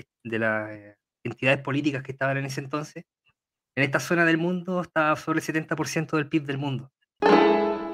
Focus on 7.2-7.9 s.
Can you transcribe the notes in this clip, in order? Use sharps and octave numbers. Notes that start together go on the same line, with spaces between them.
G#3 E4 G#4 A4